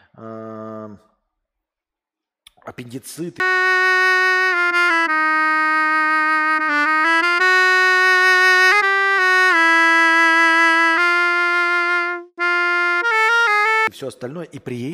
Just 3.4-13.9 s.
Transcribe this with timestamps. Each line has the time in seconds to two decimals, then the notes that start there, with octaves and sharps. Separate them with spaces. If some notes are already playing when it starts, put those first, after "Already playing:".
Already playing: F#4
4.54 F4
4.72 F4
4.90 E4
5.08 D#4
6.59 D#4
6.69 D4
6.86 D#4
7.05 E4
7.22 F4
7.40 F#4
8.72 G#4
8.82 G4
9.19 F#4
9.54 E4
10.97 F4
12.40 F4
13.03 A#4
13.11 A4
13.29 A#4
13.47 G#4
13.65 A4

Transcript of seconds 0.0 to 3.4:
э, аппендицит